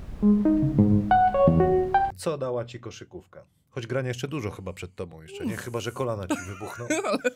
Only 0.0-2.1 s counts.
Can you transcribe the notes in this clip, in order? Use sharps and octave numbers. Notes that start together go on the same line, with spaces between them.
G#3
D#4
C#3
G#2
F#5
C#5
E2
F#4
G5